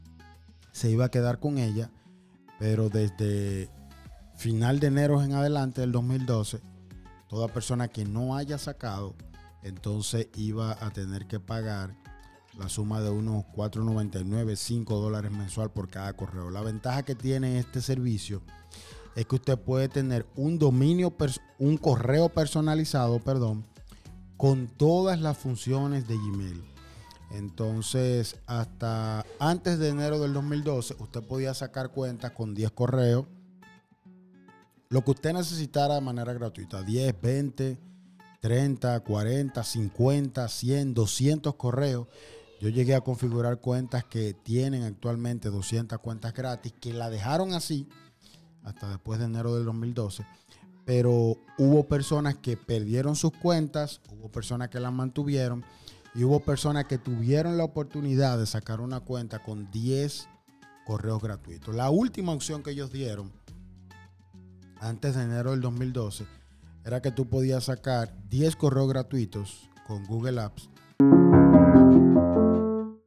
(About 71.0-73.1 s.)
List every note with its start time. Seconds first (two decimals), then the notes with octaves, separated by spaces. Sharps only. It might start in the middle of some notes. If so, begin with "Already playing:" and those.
Already playing: C#3
71.12 F3
71.33 C#2
71.53 F2
71.74 C3
71.95 F3
72.15 F2
72.36 A3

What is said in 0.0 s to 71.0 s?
se iba a quedar con ella, pero desde final de enero en adelante del 2012 toda persona que no haya sacado, entonces iba a tener que pagar la suma de unos 4.99, 5 dólares mensual por cada correo. La ventaja que tiene este servicio es que usted puede tener un dominio, un correo personalizado, perdón, con todas las funciones de Gmail. Entonces, hasta antes de enero del 2012, usted podía sacar cuentas con 10 correos lo que usted necesitara de manera gratuita, 10, 20, 30, 40, 50, 100, 200 correos. Yo llegué a configurar cuentas que tienen actualmente 200 cuentas gratis, que la dejaron así hasta después de enero del 2012. Pero hubo personas que perdieron sus cuentas, hubo personas que las mantuvieron y hubo personas que tuvieron la oportunidad de sacar una cuenta con 10 correos gratuitos. La última opción que ellos dieron antes de enero del 2012 era que tú podías sacar 10 correos gratuitos con Google Apps